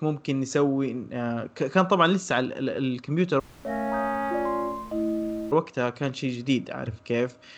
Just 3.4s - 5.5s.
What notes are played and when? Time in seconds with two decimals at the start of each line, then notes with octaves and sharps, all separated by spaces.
3.65 A3 C#4 A#4 C#5 E5 F5 A#6
3.92 A#5 D#6 G6
4.31 F4 D5
4.45 C6
4.91 A3 E4 D#5